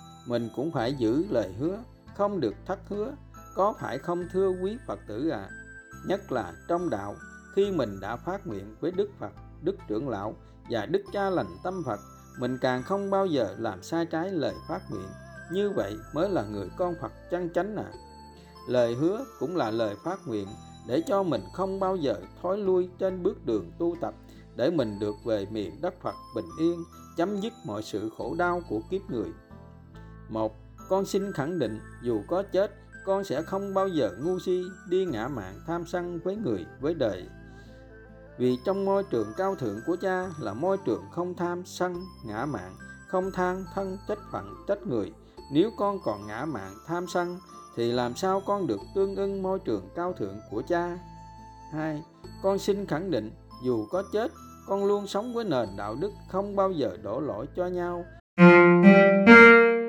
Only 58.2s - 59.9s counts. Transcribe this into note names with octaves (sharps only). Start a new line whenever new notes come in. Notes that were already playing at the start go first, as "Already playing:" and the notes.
F3
G3
A#3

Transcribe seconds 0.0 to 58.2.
mình cũng phải giữ lời hứa, không được thất hứa, có phải không thưa quý phật tử à nhất là trong đạo, khi mình đã phát nguyện với đức phật, đức trưởng lão và đức cha lành tâm phật mình càng không bao giờ làm sai trái lời phát nguyện như vậy mới là người con phật chân chánh à lời hứa cũng là lời phát nguyện để cho mình không bao giờ thói lui trên bước đường tu tập để mình được về miền đất Phật bình yên, chấm dứt mọi sự khổ đau của kiếp người. Một, con xin khẳng định dù có chết, con sẽ không bao giờ ngu si đi ngã mạng tham sân với người, với đời. Vì trong môi trường cao thượng của cha là môi trường không tham sân, ngã mạng, không than thân trách phận trách người. Nếu con còn ngã mạng tham sân thì làm sao con được tương ưng môi trường cao thượng của cha? hai Con xin khẳng định dù có chết, con luôn sống với nền đạo đức không bao giờ đổ lỗi cho nhau